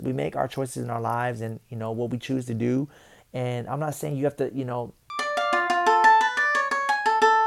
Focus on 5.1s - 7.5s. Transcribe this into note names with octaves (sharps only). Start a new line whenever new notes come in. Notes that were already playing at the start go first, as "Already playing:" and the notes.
Already playing: D6
D5
F5
F4
F4
A4
A5
B4
D5
C#5
C#5
G#5
A4
A4